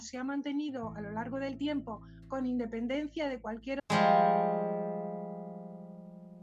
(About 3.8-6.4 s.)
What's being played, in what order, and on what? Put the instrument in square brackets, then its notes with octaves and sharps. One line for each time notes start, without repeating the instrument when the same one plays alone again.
[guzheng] F3 G3 G#3